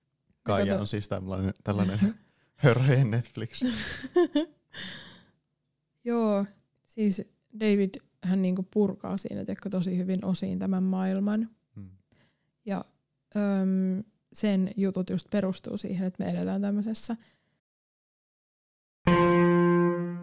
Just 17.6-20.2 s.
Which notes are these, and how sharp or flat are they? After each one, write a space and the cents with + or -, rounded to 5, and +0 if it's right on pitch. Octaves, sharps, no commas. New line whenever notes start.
F3 -5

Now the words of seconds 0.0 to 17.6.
Kaija on siis tällainen, tällainen hörhöjen Netflix. Joo, siis David hän niinku purkaa siinä teko tosi hyvin osiin tämän maailman. Hmm. Ja öm, sen jutut just perustuu siihen, että me eletään tämmöisessä